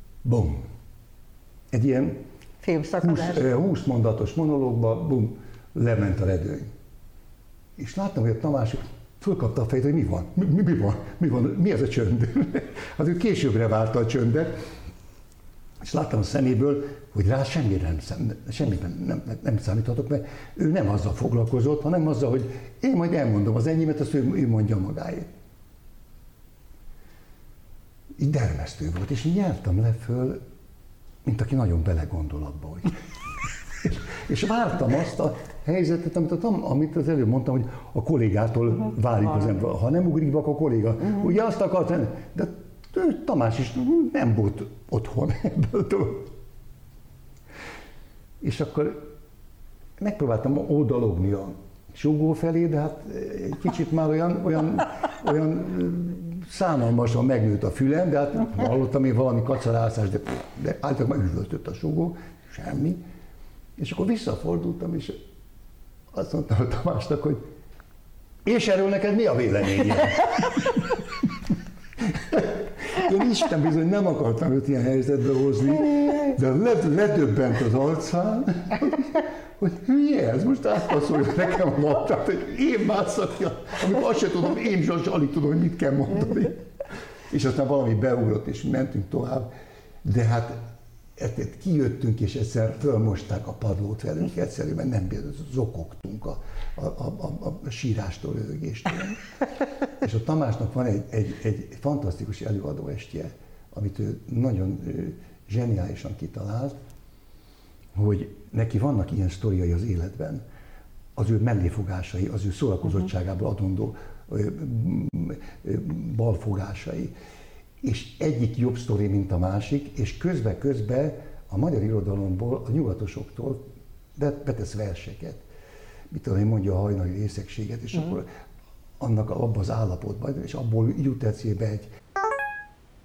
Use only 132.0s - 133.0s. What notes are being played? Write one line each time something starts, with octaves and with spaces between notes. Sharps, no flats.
G4
A4
C#5
G#5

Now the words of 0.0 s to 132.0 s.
bum, egy ilyen 20, 20 mondatos monológba, bum, lement a redőny. És láttam, hogy a Tamás fölkapta a fejét, hogy mi van, mi, mi, mi van, mi van, mi ez a csönd. hát ő későbbre várta a csöndet, és láttam a szeméből, hogy rá semmire nem, szem, semmiben nem, nem, számíthatok, mert ő nem azzal foglalkozott, hanem azzal, hogy én majd elmondom az enyémet, azt ő, ő mondja magáét. Így dermesztő volt, és így nyertem le föl, mint aki nagyon belegondol abba, hogy és, és vártam azt a helyzetet, amit, a, amit az előbb mondtam, hogy a kollégától uh-huh. várjuk az ember. Ha nem ugrik be, a kolléga. Uh-huh. Ugye azt akart, de ő, Tamás is nem volt otthon ebből. És akkor megpróbáltam oldalogni a súgó felé, de hát egy kicsit már olyan, olyan, olyan szánalmasan megnőtt a fülem, de hát hallottam én valami kacarászás, de, de általában üvöltött a súgó, semmi. És akkor visszafordultam, és azt mondtam a Tamásnak, hogy és erről neked mi a véleményed? Én Isten bizony nem akartam őt ilyen helyzetbe hozni, de ledöbbent az arcán, hogy hülye ez, most átpasszolja nekem a labdát, hogy én másszak, amikor azt sem tudom, én is alig tudom, hogy mit kell mondani. És aztán valami beugrott, és mentünk tovább. De hát ezért kijöttünk, és egyszer fölmosták a padlót velünk, egyszerűen nem zokogtunk a, a, a, a, sírástól, rögéstől. és a Tamásnak van egy, egy, egy fantasztikus estje, amit ő nagyon zseniálisan kitalált, hogy neki vannak ilyen sztoriai az életben, az ő melléfogásai, az ő szórakozottságából adondó balfogásai és egyik jobb sztori, mint a másik, és közbe-közbe a magyar irodalomból, a nyugatosoktól betesz verseket. Mit tudom én, mondja a hajnali részegséget, és mm. akkor annak abban az állapotban, és abból jut eszébe egy,